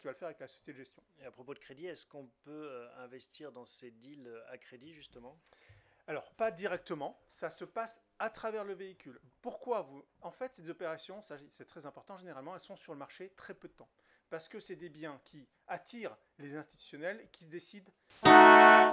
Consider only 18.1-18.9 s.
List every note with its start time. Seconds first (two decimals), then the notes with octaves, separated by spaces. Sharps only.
18.25 A3 D#4 F#4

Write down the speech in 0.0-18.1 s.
qui va le faire avec la société de gestion. Et à propos de crédit, est-ce qu'on peut euh, investir dans ces deals à crédit justement? Alors, pas directement, ça se passe à travers le véhicule. Pourquoi vous En fait, ces opérations, c'est très important, généralement, elles sont sur le marché très peu de temps. Parce que c'est des biens qui attirent les institutionnels et qui se décident